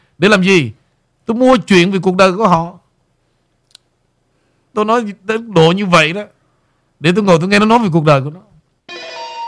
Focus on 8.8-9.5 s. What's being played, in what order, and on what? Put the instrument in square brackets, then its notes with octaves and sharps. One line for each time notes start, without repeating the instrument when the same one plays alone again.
[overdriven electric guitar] F4
B4
E5
B4
A#5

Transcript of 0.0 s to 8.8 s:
để làm gì? Tôi mua chuyện về cuộc đời của họ. Tôi nói đến độ như vậy đó. Để tôi ngồi tôi nghe nó nói về cuộc đời của nó.